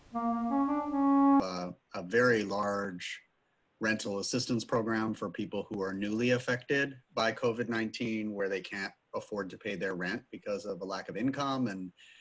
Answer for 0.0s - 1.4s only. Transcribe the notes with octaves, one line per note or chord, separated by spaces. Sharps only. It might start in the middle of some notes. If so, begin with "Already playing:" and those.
A#3
A#3
C#4
D4
C#4